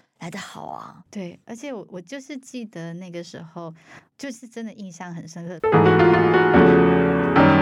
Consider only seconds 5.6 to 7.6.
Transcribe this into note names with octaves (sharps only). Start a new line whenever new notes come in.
A4
G#2 E3 A3 G#4
F#4
F4
F4
F#4
E2 C#3 F3 A3 F#4
F#2 D#3 G3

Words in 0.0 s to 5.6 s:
来的好啊！对，而且我我就是记得那个时候，就是真的印象很深刻。